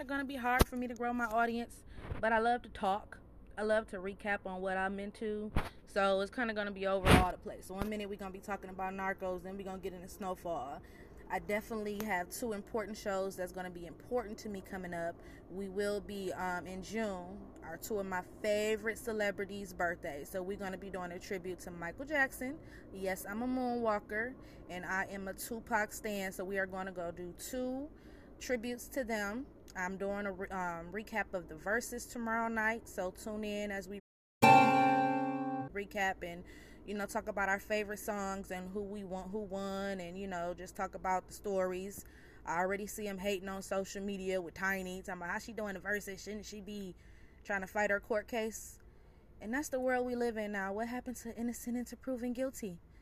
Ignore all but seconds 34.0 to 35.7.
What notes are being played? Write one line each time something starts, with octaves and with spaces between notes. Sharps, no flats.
C#3 C4 G5 A5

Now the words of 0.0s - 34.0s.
of going to be hard for me to grow my audience, but I love to talk. I love to recap on what I'm into. So it's kind of going to be over all the place. So one minute we're going to be talking about Narcos, then we're going to get into Snowfall. I definitely have two important shows that's going to be important to me coming up. We will be um, in June, are two of my favorite celebrities' birthdays. So we're going to be doing a tribute to Michael Jackson. Yes, I'm a moonwalker, and I am a Tupac stan. So we are going to go do two tributes to them. I'm doing a um, recap of the Verzuz tomorrow night, so tune in as we